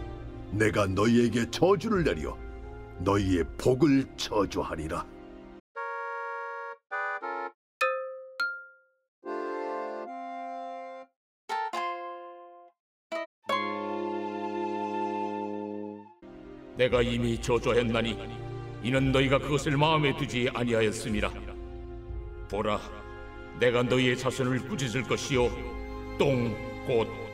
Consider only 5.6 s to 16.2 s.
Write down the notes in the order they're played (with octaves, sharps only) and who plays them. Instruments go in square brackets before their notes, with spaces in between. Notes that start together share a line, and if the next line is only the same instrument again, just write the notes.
[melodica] A#4 C#5
G#4 B4 D5 G5
C#4 F4 A4 A#4
[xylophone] C5 D#6 E6 A6 D#7
F6
[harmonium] A3 D4 F4 G4 C5
C4 F5
[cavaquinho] A4 A#4 G5 A5
F4 C5 G#5 C6
E4 D#5
[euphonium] G#2 [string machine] F4 [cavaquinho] C#5 C6 [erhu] A5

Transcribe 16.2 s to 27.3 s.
내가 이미 저주했나니 이는 너희가 그것을 마음에 두지 아니하였음이라. 보라 내가 너희의 자손을 꾸짖을 것이요. 똥곧